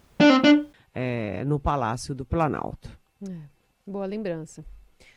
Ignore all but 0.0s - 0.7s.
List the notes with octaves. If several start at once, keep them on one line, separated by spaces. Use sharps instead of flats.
D4
C4
D4